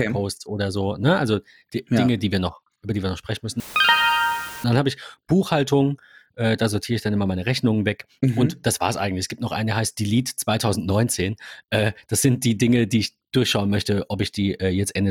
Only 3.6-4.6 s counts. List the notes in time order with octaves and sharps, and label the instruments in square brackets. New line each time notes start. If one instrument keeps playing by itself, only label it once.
[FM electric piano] D#6
G6
F6
A#5